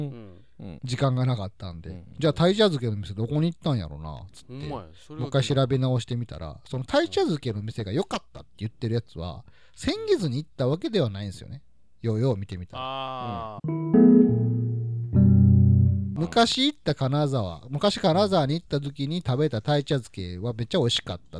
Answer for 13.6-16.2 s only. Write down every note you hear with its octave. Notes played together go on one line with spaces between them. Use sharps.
D#3 E4
F#3 A3 B3 G#4 A4
A#2
F#2 B2 G3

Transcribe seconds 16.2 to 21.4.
昔行った金沢、昔金沢に行った時に食べた鯛茶漬けはめっちゃ美味しかった。